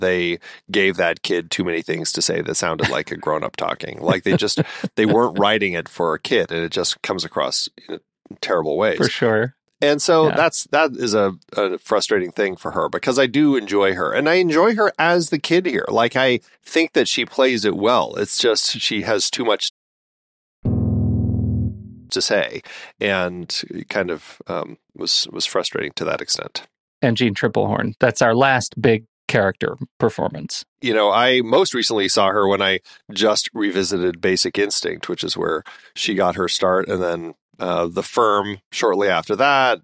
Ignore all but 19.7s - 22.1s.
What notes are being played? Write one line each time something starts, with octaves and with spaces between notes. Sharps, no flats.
E2 G#2 B2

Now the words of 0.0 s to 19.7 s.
they gave that kid too many things to say that sounded like a grown-up talking. Like they just they weren't writing it for a kid and it just comes across in terrible ways. For sure. And so Yeah. that's that is a, a frustrating thing for her because I do enjoy her and I enjoy her as the kid here. Like I think that she plays it well. It's just she has too much